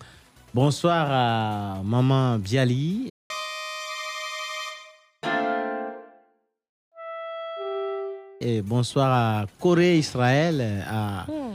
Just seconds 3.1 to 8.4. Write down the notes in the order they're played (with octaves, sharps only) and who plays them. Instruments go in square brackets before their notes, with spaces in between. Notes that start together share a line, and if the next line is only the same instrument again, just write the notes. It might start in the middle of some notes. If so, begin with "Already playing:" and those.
[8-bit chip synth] D#5 C6 D6
[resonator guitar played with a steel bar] A3 A#3 C4 D4 F4
[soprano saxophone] E5
[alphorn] G4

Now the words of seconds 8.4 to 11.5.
Et bonsoir à Corée Israël, à